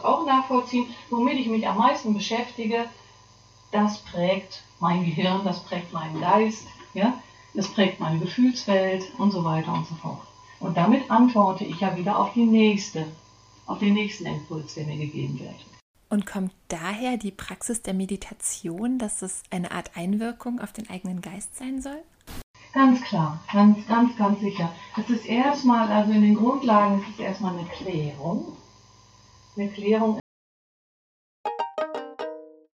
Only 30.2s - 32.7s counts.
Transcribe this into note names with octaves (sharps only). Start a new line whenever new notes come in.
A#4 G#5
G5 A#5
D#4 D#5
C4 D4 A#4
D#4 A#4 B4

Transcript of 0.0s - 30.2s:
auch nachvollziehen, womit ich mich am meisten beschäftige, das prägt mein Gehirn, das prägt meinen Geist, ja, das prägt meine Gefühlswelt und so weiter und so fort. Und damit antworte ich ja wieder auf die nächste, auf den nächsten Impuls, der mir gegeben wird. Und kommt daher die Praxis der Meditation, dass es eine Art Einwirkung auf den eigenen Geist sein soll? Ganz klar, ganz, ganz, ganz sicher. Es ist erstmal, also in den Grundlagen ist es erstmal eine Klärung. Eine Klärung